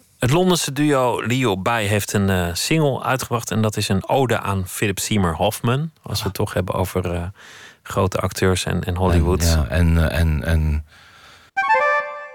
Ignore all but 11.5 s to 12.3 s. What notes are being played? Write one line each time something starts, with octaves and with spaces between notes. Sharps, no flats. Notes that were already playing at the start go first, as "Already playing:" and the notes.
G5
C#6
A5
C5
D5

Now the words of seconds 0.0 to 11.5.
Het Londense duo Leo Bai heeft een eh, single uitgebracht. En dat is een ode aan Philip Seymour Hoffman. Als we het toch hebben over eh, grote acteurs en, en Hollywood. En, ja, en, eh, en, en